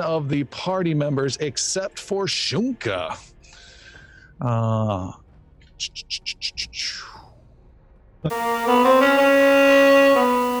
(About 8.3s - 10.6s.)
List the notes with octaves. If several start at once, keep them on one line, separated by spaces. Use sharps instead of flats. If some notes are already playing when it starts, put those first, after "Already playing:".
Already playing: A#3
B3
C4
C#4
C#4
B3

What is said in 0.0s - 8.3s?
of the party members except for Shunka. Uh, Do